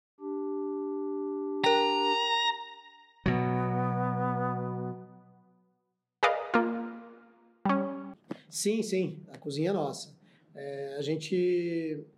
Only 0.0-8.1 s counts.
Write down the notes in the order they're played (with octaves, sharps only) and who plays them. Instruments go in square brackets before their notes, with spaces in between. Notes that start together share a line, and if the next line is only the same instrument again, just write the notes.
[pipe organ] D4 G4
[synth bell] A#4 G5 [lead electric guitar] A#5
[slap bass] B2 F#3 [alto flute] B3
[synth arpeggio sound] G#4 A#4 B4 D5 D#5 F5
A#3 F4
G3 C#4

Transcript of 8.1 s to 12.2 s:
Sim, sim, a cozinha é nossa. É, a gente